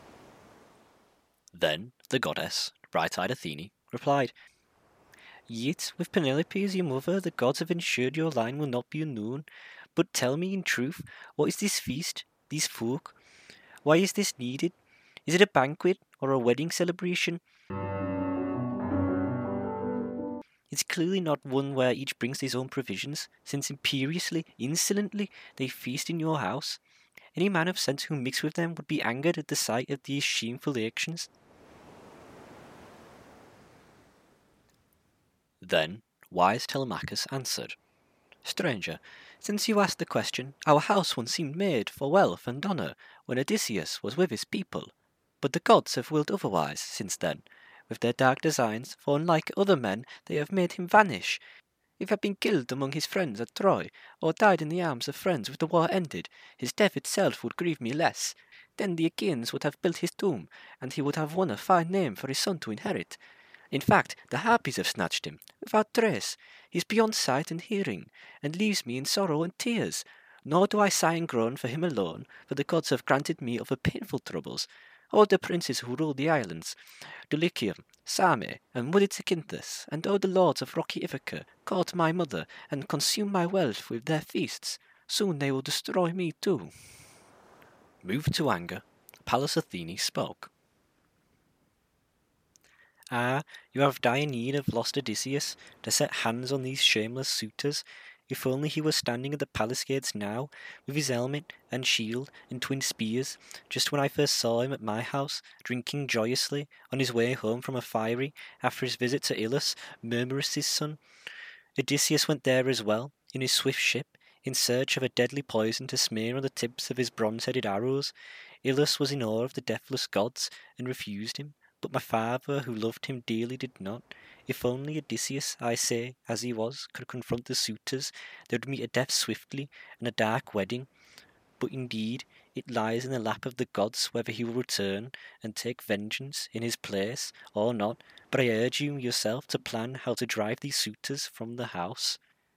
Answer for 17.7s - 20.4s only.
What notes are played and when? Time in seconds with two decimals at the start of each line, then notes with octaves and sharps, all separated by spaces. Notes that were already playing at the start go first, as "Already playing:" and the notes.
Already playing: G2 B2 B4
17.82 F#3
18.00 C#4
18.17 C#4
18.36 F#4
18.54 B2
18.72 G3
18.80 F#2
18.90 G2 C#4
19.08 F#4
19.26 B2
19.45 G3
19.63 A4
19.81 B3
20.00 B3
20.18 D4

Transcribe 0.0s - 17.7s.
Then the goddess, bright-eyed Athene, replied, Yet, with Penelope as your mother, the gods have ensured your line will not be unknown, but tell me in truth, what is this feast, these folk? Why is this needed? Is it a banquet or a wedding celebration?